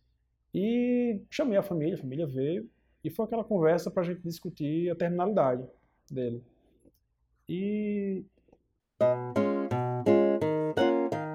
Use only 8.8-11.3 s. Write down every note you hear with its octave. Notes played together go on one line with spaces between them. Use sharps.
B2 D#5
G#3 C#4 F4 F5
B2
G#3 C#4 F4
D#3
A#3 C#4 F4 F#5
D#3 F5